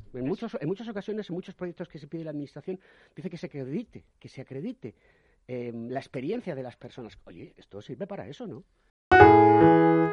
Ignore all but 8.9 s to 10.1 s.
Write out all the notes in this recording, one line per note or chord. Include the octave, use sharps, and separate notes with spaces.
F#4
A2 G#4
E3